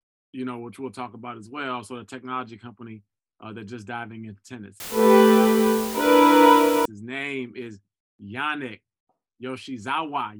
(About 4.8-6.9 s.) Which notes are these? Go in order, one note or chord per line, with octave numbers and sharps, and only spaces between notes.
A3 G4 A4 B4
D4 E4 A#4 B4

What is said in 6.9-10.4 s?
His name is Yannick Yoshizawa.